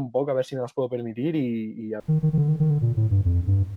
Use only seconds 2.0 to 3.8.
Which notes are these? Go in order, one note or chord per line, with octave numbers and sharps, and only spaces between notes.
D#3
D#3
D#3
D3
D#3
D#3
D3
A#2
A2
G2
F2
G2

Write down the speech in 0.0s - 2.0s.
un poco a ver si me las puedo permitir y, y a